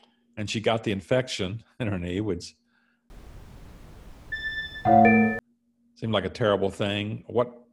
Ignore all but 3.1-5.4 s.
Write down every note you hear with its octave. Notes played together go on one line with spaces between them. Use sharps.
A6
A2 C#5 F5 F#5
A#4 A6 D7